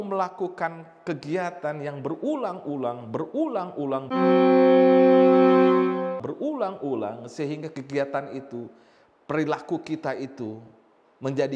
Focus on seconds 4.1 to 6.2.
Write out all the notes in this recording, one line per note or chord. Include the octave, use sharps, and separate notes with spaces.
F#3 C4